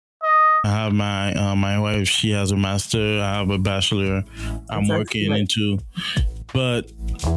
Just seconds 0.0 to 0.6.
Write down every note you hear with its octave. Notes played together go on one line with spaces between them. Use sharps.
D#5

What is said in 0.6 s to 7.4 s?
have my uh, my wife. She has a master. I have a bachelor. I'm That's working into, but